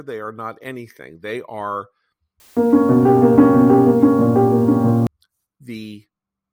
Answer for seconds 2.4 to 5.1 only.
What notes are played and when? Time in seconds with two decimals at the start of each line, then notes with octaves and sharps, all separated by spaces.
2.56 A#3
2.73 C#4
2.89 B2
3.05 G4
3.22 A#3
3.38 C#4
3.54 B2
3.70 G4
3.86 A#3
4.02 C#4
4.19 A#2
4.35 G4
4.51 A#3
4.68 C#4
4.84 A#2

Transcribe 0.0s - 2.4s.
They are not anything. They are